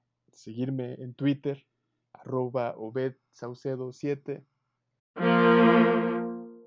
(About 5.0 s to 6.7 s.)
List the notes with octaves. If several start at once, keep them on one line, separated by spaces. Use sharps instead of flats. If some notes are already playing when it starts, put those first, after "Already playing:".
F3 A#3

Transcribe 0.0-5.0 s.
seguirme en Twitter, arroba obedsaucedo7.